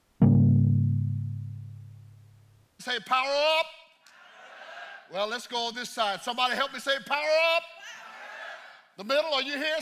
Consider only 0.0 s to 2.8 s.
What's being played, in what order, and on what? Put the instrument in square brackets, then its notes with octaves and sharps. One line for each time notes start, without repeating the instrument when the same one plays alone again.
[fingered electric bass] G#2 C#3 G3 A#3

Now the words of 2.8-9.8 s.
say power up. Well, let's go this side. Somebody help me say power up. The middle, are you here?